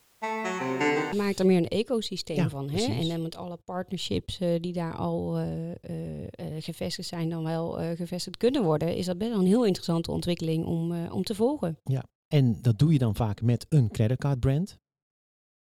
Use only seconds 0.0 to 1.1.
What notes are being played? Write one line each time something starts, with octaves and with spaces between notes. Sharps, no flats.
A3
F#3
C3
D3
D#3